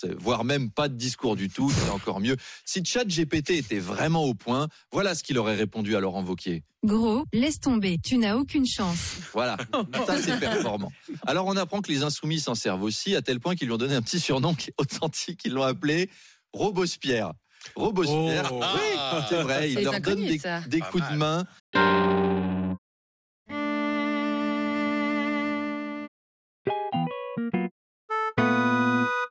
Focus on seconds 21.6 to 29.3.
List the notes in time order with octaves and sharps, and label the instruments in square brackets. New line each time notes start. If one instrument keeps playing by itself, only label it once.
[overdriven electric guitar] F#2 D4 [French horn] G4 [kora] A#4 C5
[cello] A3 D4
[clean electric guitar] G4 G#4 D#5 F5 G#5
E3 A#3 B3 F5 G5
B4 C#5
A#3
F#3 A#3 B3 F4
[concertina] A4
[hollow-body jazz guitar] A#2 A3 B3 [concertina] B4 D#6